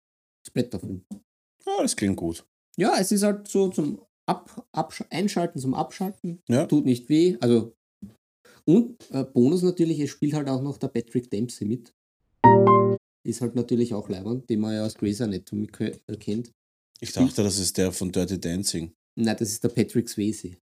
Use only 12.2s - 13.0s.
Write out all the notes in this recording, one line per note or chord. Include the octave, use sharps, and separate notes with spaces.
A#2 G3 A#5
C6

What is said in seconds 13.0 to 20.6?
Ist halt natürlich auch Leiband, den man ja aus Grey's Anatomy äh, kennt. Ich dachte, das ist der von Dirty Dancing. Nein, das ist der Patrick Swayze.